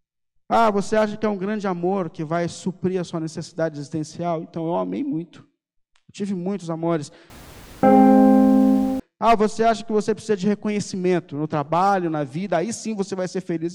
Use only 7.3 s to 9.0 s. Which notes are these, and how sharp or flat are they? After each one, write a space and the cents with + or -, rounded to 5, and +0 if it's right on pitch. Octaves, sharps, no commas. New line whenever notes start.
G#3 +0 C4 +10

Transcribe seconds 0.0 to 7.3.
Ah, você acha que é um grande amor que vai suprir a sua necessidade existencial? Então eu amei muito. Eu tive muitos amores.